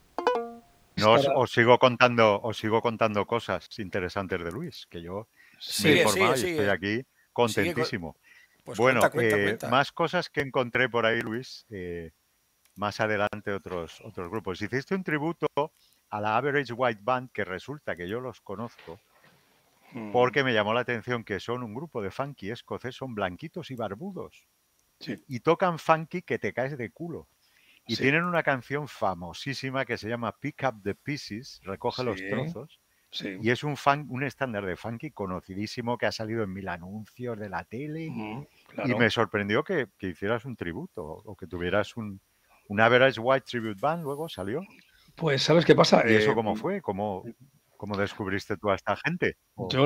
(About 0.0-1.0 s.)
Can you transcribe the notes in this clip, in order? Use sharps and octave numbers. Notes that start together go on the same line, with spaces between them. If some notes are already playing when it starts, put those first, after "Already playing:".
F4
B4
A#3